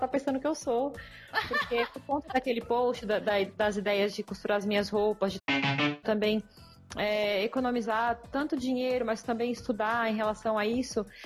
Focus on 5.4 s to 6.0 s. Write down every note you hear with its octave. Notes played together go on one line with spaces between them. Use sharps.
C#3
C#3
D3